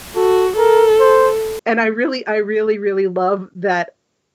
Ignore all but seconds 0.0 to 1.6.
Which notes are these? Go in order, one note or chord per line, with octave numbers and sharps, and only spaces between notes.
F#4 A4
A4 A#4
C5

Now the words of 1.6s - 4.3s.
and I really, I really, really love that.